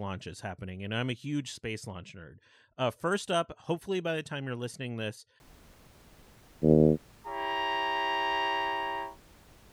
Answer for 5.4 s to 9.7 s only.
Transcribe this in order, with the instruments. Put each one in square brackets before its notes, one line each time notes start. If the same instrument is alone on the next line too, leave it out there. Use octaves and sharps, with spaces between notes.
[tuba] D#2
[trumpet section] E4 G4 C#5 A#5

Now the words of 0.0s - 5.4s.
launches happening, and I'm a huge space launch nerd. Uh, first up, hopefully by the time you're listening this,